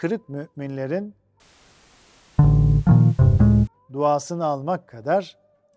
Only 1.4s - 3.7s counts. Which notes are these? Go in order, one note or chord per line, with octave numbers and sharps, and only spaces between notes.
A1 D3
A#2 D#3 F3
E1 G2 C3
C#2 A2 G#3